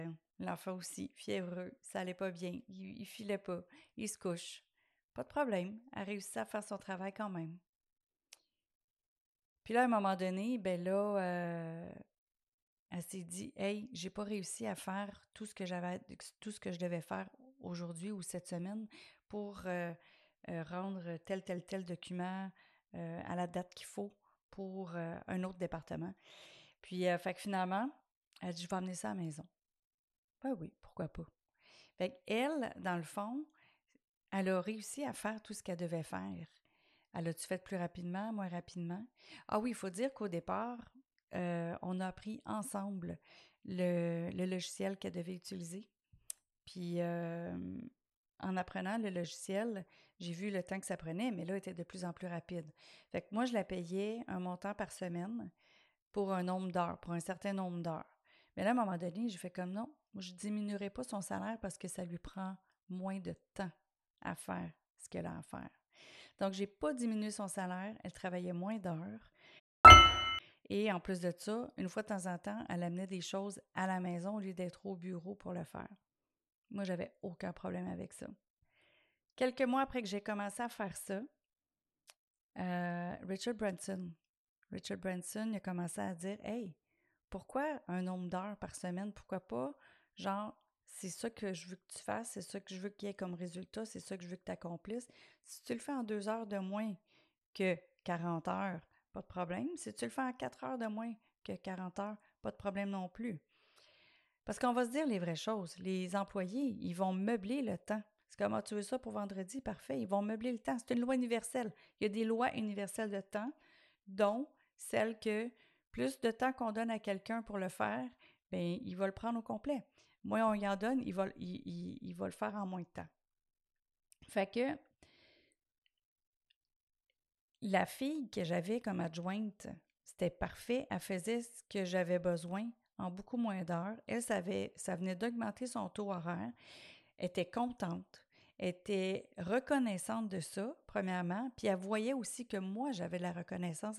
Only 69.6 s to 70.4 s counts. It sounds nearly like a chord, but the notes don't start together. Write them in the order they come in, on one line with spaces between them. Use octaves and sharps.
E6 C7 F#7